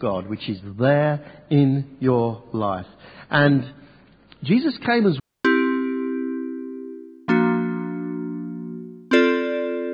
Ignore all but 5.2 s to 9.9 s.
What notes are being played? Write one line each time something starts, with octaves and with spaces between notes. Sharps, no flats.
C4 E4 G4
F3 A#3 D4 F#4
C4 F4 A4 D5